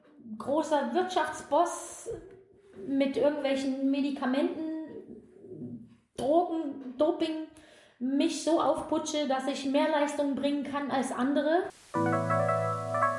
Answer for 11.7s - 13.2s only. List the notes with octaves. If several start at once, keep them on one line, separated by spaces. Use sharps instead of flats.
A2 E3 B3 B4 D5
F#5
C#5 E5
C#5 E5
D5
C#5 E5
D5
C#5 E5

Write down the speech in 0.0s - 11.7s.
großer Wirtschaftsboss mit irgendwelchen Medikamenten, Drogen, Doping mich so aufputsche, dass ich mehr Leistung bringen kann als andere.